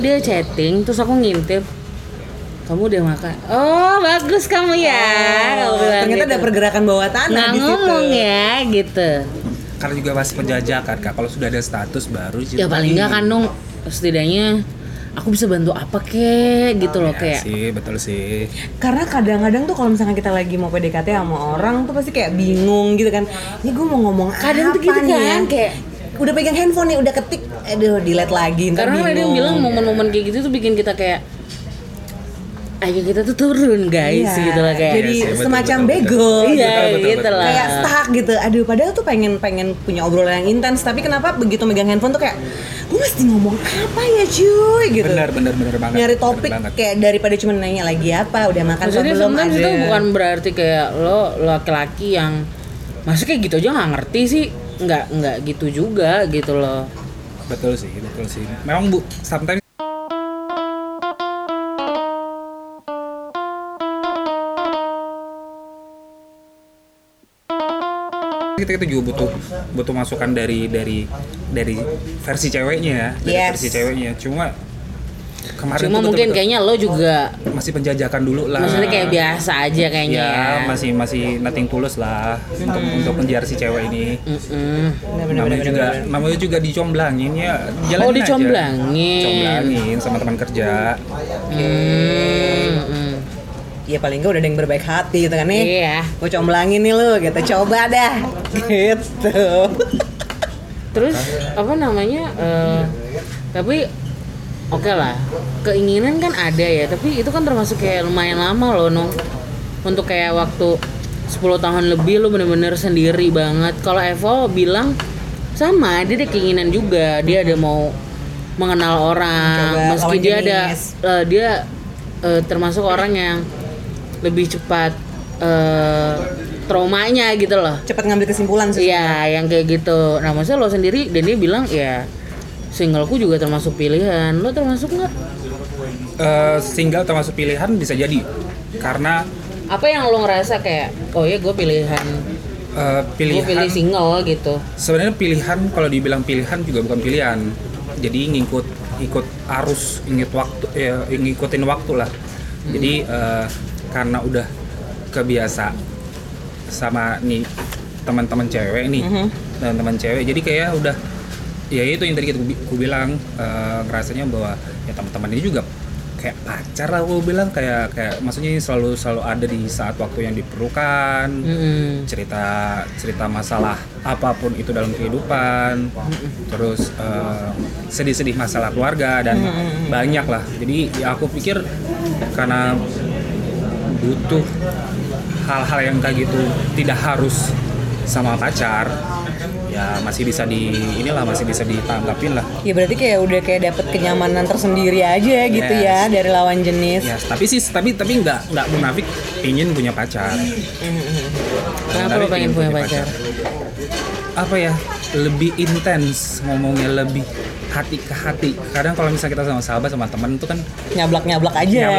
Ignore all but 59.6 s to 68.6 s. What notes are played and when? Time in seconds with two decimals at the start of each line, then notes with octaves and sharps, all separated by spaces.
59.80 D#4
60.10 E4
60.50 F4
60.57 E4
61.02 F4
61.20 F4
61.49 E4
61.78 C#4
61.87 D4
61.95 D#4
62.88 D4
63.35 F4
63.80 E4
64.03 F4
64.16 E4
64.26 D#4
64.57 F4
64.65 E4
64.73 D#4
67.50 E4
67.60 D#4
67.69 E4
67.81 F4
68.13 F4
68.22 E4
68.32 D#4
68.41 E4